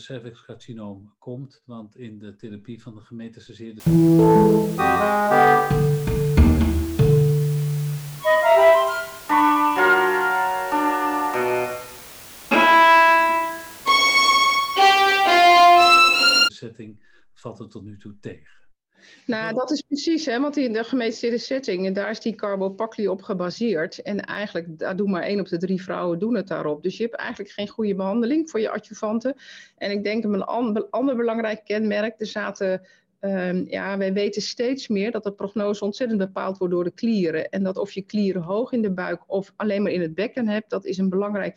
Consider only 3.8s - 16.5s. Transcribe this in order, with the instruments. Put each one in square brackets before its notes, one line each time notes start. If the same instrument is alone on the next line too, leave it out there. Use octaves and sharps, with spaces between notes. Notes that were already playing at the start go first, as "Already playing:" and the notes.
[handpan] E3
A4
G#3
[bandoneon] F2 F#4 G4 D#6
G#3
D3 B3 G4
[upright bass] D3
D3
D#2
E4
D3
[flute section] D#5 B5 C#6
E5 F5 A#5
G4 E5 B5
C6
F6
[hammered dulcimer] D4 B5 C#6
F#3 F4 A#4
D4
B2
[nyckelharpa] E4
[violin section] C#6
G4
F4
E6
F6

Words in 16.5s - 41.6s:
setting valt het tot nu toe tegen. Nou, dat is precies, hè, want in de gemetastaseerde setting, daar is die carbopacli op gebaseerd. En eigenlijk, daar doen maar één op de drie vrouwen doen het daarop. Dus je hebt eigenlijk geen goede behandeling voor je adjuvanten. En ik denk een ander belangrijk kenmerk, er zaten Um, ja, wij weten steeds meer dat de prognose ontzettend bepaald wordt door de klieren. En dat of je klieren hoog in de buik of alleen maar in het bekken hebt, dat is een belangrijk